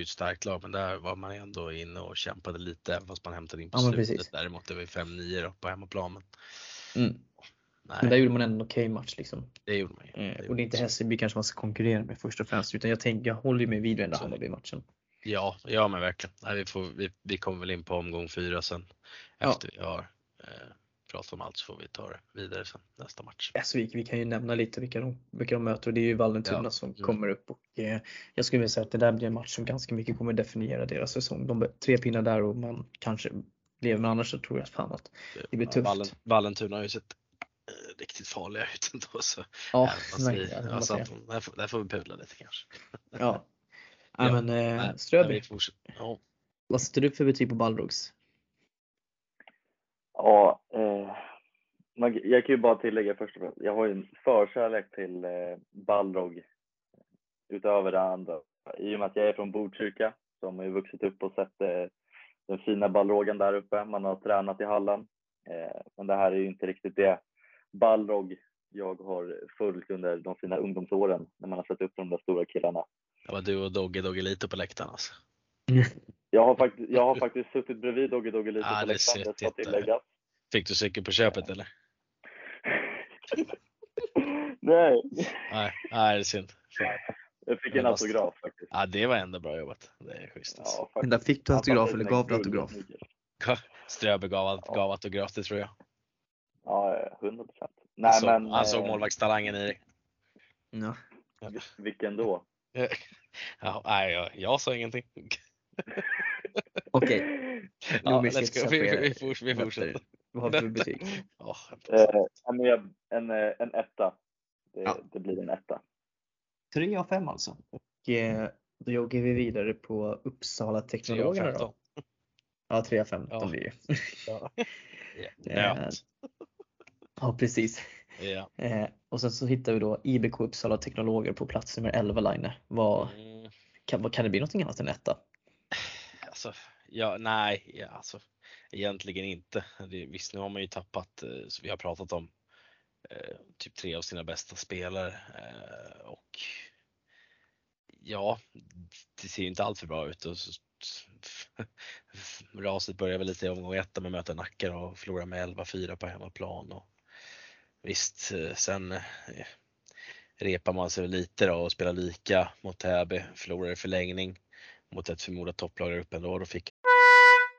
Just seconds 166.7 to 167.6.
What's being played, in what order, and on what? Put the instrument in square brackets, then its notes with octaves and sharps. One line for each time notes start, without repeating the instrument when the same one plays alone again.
[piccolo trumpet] B4